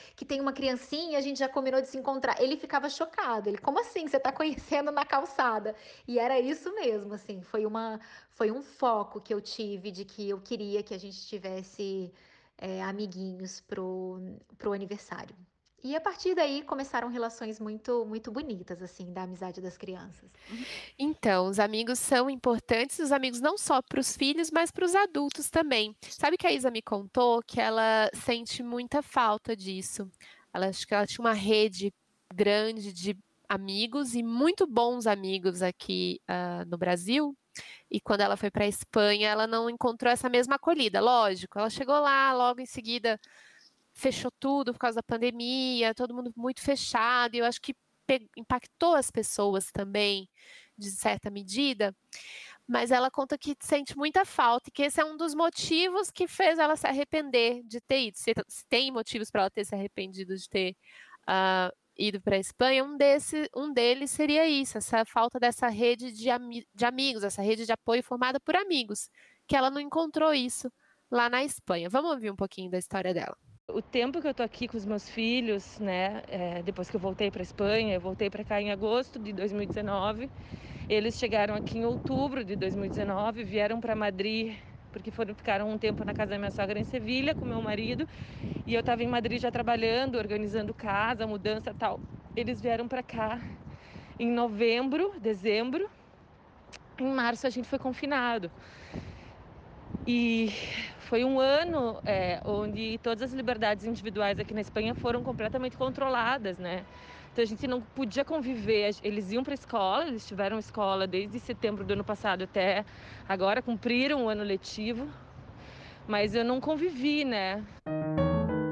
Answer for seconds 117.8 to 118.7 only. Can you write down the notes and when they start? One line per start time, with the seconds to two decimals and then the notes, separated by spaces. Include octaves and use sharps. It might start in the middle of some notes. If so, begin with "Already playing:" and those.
117.86 D#3 D#5
118.02 D#3
118.17 E2 C#5
118.33 A3
118.49 D#3 B4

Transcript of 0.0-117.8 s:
que tem uma criancinha, a gente já combinou de se encontrar. Ele ficava chocado, ele, como assim, você tá conhecendo na calçada? E era isso mesmo, assim, foi uma, foi um foco que eu tive de que eu queria que a gente tivesse é, amiguinhos pro, pro aniversário. E a partir daí começaram relações muito muito bonitas assim da amizade das crianças. Então, os amigos são importantes, os amigos não só para os filhos, mas para os adultos também. Sabe que a Isa me contou que ela sente muita falta disso. Ela acho que ela tinha uma rede grande de amigos e muito bons amigos aqui uh, no Brasil. E quando ela foi para a Espanha, ela não encontrou essa mesma acolhida. Lógico, ela chegou lá, logo em seguida fechou tudo por causa da pandemia, todo mundo muito fechado, e eu acho que impactou as pessoas também, de certa medida, mas ela conta que sente muita falta e que esse é um dos motivos que fez ela se arrepender de ter ido. Se, tem motivos para ela ter se arrependido de ter uh, ido para a Espanha, um, desse, um deles seria isso, essa falta dessa rede de, ami de amigos, essa rede de apoio formada por amigos, que ela não encontrou isso lá na Espanha. Vamos ouvir um pouquinho da história dela. O tempo que eu tô aqui com os meus filhos, né, é, depois que eu voltei para Espanha, eu voltei para cá em agosto de 2019. Eles chegaram aqui em outubro de 2019, vieram para Madrid porque foram ficaram um tempo na casa da minha sogra em Sevilha com meu marido e eu estava em Madrid já trabalhando, organizando casa, mudança, tal. Eles vieram para cá em novembro, dezembro. Em março a gente foi confinado. E foi um ano é, onde todas as liberdades individuais aqui na Espanha foram completamente controladas, né? Então a gente não podia conviver. Eles iam para a escola, eles tiveram escola desde setembro do ano passado até agora, cumpriram o ano letivo, mas eu não convivi, né?